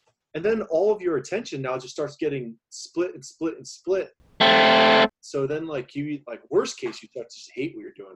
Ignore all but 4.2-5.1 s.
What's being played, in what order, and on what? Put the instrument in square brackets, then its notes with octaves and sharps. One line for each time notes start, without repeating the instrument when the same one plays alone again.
[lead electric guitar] A3 C4